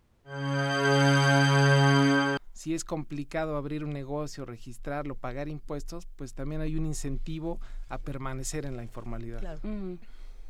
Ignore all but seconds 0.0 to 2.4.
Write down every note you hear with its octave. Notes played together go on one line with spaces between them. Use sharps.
C#3 G6